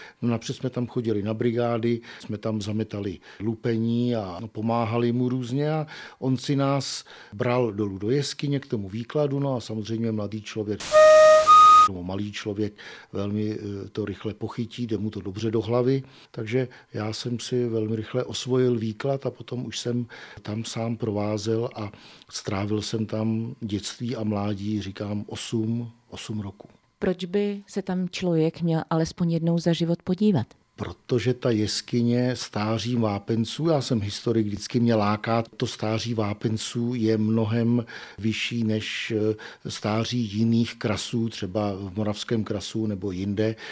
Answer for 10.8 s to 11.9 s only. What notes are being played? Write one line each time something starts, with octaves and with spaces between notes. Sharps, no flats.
D#5
D#6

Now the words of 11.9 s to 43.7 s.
nebo malý člověk velmi eh, to rychle pochytí, jde mu to dobře do hlavy, takže já jsem si velmi rychle osvojil výklad a potom už jsem tam sám prováděl procházel a strávil jsem tam dětství a mládí, říkám, 8, 8 roku. Proč by se tam člověk měl alespoň jednou za život podívat? Protože ta jeskyně stáří vápenců, já jsem historik, vždycky mě láká, to stáří vápenců je mnohem vyšší než eh, stáří jiných krasů, třeba v Moravském krasu nebo jinde.